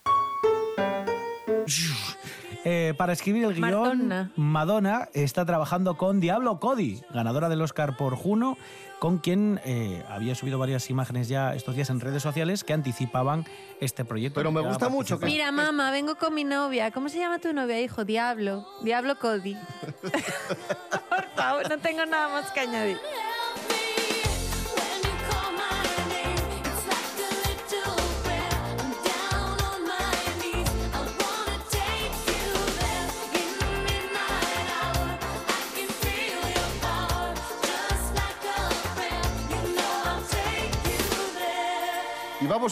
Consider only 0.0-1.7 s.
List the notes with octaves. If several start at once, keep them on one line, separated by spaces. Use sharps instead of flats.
C#6
A4
G3
A#4
A3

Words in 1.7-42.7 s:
Eh, para escribir el guion, Madonna. Madonna está trabajando con Diablo Cody, ganadora del Oscar por Juno, con quien eh, había subido varias imágenes ya estos días en redes sociales que anticipaban este proyecto. Pero me que gusta mucho participar. Mira, mamá, vengo con mi novia. ¿Cómo se llama tu novia, hijo? Diablo. Diablo Cody. Por favor, no tengo nada más que añadir. Vamos